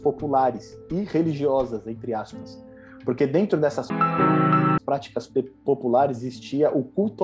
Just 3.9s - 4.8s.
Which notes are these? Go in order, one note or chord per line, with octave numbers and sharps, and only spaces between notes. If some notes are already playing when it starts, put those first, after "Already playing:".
Already playing: E3 G#3 C4
E6
C3 D#3 F#3
E6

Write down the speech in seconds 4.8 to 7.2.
práticas populares existia o culto